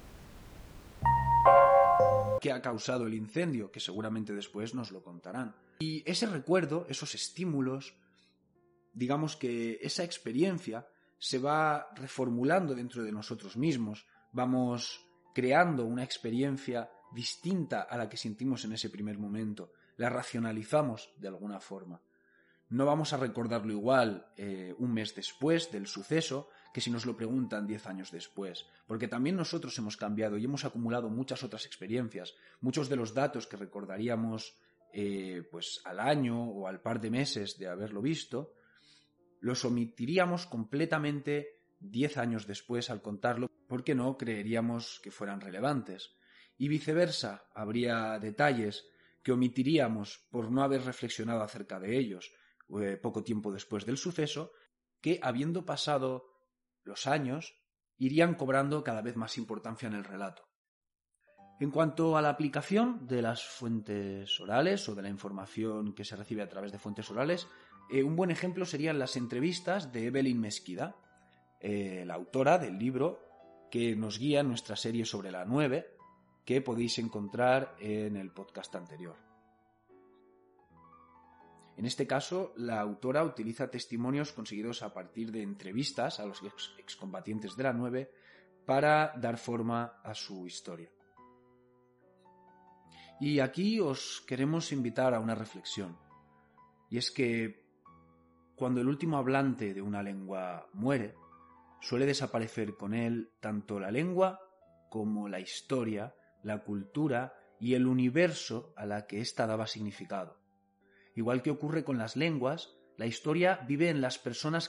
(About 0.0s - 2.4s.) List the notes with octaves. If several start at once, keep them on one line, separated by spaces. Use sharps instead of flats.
C2 A#5
C#5 F5 G5 C6
G#2 C5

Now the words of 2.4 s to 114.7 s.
que ha causado el incendio, que seguramente después nos lo contarán. Y ese recuerdo, esos estímulos, digamos que esa experiencia se va reformulando dentro de nosotros mismos, vamos creando una experiencia distinta a la que sentimos en ese primer momento, la racionalizamos de alguna forma. No vamos a recordarlo igual eh, un mes después del suceso que si nos lo preguntan diez años después, porque también nosotros hemos cambiado y hemos acumulado muchas otras experiencias. Muchos de los datos que recordaríamos eh, pues al año o al par de meses de haberlo visto, los omitiríamos completamente diez años después al contarlo porque no creeríamos que fueran relevantes. Y viceversa, habría detalles que omitiríamos por no haber reflexionado acerca de ellos eh, poco tiempo después del suceso, que habiendo pasado los años, irían cobrando cada vez más importancia en el relato. En cuanto a la aplicación de las fuentes orales o de la información que se recibe a través de fuentes orales, eh, un buen ejemplo serían las entrevistas de Evelyn Mesquida, eh, la autora del libro que nos guía nuestra serie sobre la 9, que podéis encontrar en el podcast anterior. En este caso, la autora utiliza testimonios conseguidos a partir de entrevistas a los excombatientes de la 9 para dar forma a su historia. Y aquí os queremos invitar a una reflexión. Y es que cuando el último hablante de una lengua muere, suele desaparecer con él tanto la lengua como la historia la cultura y el universo a la que ésta daba significado. Igual que ocurre con las lenguas, la historia vive en las personas